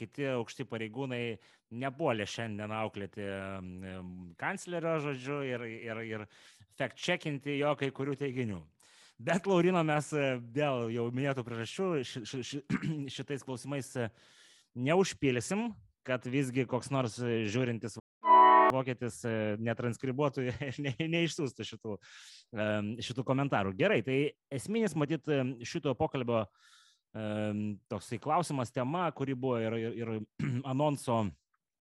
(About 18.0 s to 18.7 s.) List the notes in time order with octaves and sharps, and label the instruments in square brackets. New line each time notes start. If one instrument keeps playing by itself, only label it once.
[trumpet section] A3 D#4 F#4 B5